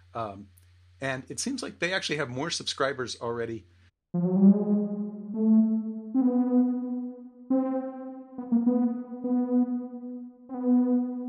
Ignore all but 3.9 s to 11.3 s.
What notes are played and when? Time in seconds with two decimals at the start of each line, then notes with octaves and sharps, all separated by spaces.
4.14 F3
4.25 F#3
4.36 G3
4.48 G#3
5.34 A3
6.14 C4
6.22 B3
7.50 C4
8.38 B3
8.52 A#3
8.66 B3
9.24 B3
10.49 C4
10.54 B3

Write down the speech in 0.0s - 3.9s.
Um, and it seems like they actually have more subscribers already